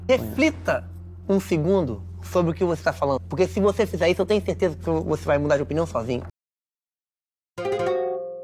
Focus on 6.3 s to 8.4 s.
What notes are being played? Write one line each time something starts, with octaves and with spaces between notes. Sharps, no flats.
F3
G4
G#3
F3
F#4